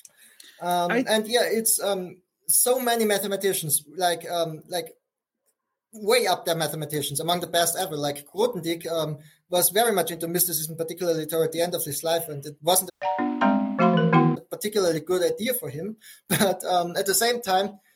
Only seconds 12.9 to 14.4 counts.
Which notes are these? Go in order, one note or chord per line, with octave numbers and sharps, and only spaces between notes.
D5 F#5 A#5
B3 D4 F4
G3 G#3 C4 D5 A#5 C6
F3 A3 F#4 F5 B5 C6
E3 A#4
D#3 B3 E4 F#4 G5 C6